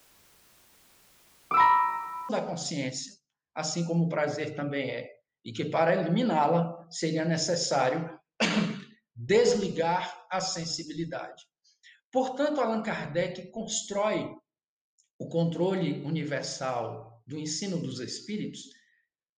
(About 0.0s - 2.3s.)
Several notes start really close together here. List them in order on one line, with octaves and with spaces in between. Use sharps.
D6 E6 B5 A#5